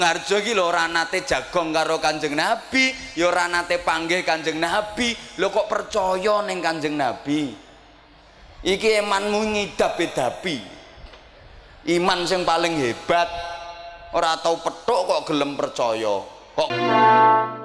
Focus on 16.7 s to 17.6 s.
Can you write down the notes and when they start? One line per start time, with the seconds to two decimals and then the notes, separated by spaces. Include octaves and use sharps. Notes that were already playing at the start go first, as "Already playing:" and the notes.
Already playing: B2 B3 D4 F4 B4
16.89 A3